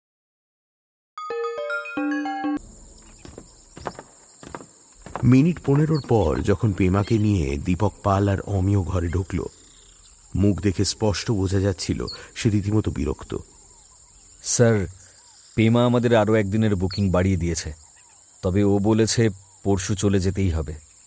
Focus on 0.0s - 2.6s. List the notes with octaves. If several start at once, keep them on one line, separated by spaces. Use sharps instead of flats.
D#6
A#4
D#6
D5
F6
D#7
D4
G#6
G5
D4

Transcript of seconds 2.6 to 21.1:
মিনিট পনেরোর পর যখন পেমাকে নিয়ে দীপক পাল আর অমিয় ঘরে ঢুকল মুখ দেখে স্পষ্ট বোঝা যাচ্ছিল সে রীতিমতো বিরক্ত। স্যার পেমা আমাদের আরও একদিনের বুকিং বাড়িয়ে দিয়েছে। তবে ও বলেছে পরশু চলে যেতেই হবে।